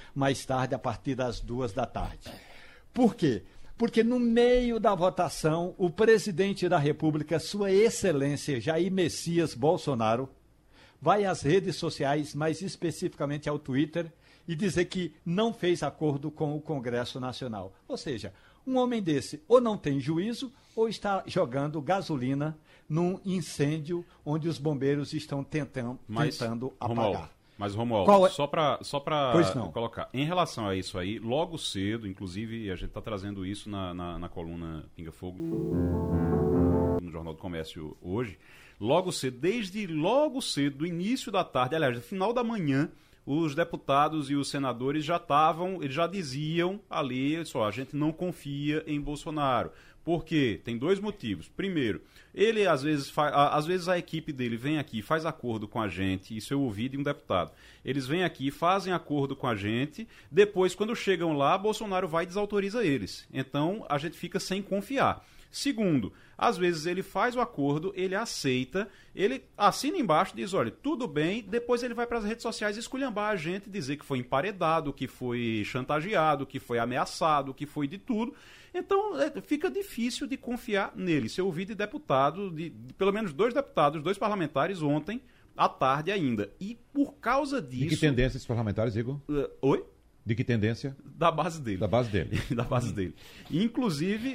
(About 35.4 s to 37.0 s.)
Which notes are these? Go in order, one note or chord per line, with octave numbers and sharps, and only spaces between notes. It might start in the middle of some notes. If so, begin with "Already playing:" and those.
Already playing: E3
D2
F2 C3
A3
E2 E3
D2
F2 C3
A3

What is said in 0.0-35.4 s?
mais tarde, a partir das duas da tarde. Por quê? Porque no meio da votação, o presidente da República, Sua Excelência Jair Messias Bolsonaro, vai às redes sociais, mais especificamente ao Twitter, e dizer que não fez acordo com o Congresso Nacional. Ou seja, um homem desse ou não tem juízo ou está jogando gasolina num incêndio onde os bombeiros estão tentando, Mas, tentando Romualdo, apagar. Mas, Romualdo, é- só para só pra colocar, em relação a isso aí, logo cedo, inclusive a gente está trazendo isso na, na, na coluna Pinga Fogo,